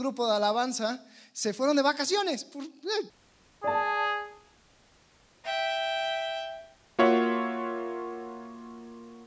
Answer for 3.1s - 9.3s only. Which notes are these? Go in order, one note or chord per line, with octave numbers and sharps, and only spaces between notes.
G#4 D5 A5
E5 G5
A#3 F4 F#4 C#5 E5 F#5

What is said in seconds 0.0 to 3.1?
grupo de alabanza se fueron de vacaciones. Eh,